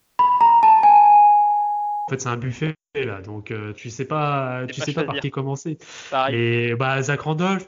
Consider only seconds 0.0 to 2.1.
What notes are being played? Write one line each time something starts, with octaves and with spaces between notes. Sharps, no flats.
B5
A#5
A5
G#5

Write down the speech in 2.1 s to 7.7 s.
fait, c'est un buffet là, donc euh, tu sais pas, tu sais pas par qui commencer. Et bah Zach Randolph,